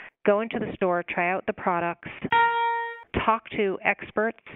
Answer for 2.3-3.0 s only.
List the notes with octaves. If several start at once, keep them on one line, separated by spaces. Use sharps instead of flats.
A#4